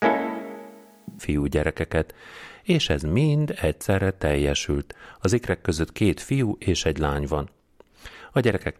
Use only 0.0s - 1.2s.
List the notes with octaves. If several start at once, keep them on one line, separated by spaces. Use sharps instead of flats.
G#3 A#3 C#4 E4 A4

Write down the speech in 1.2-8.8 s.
fiúgyerekeket, és ez mind egyszerre teljesült. Az ikrek között két fiú és egy lány van. A gyerekek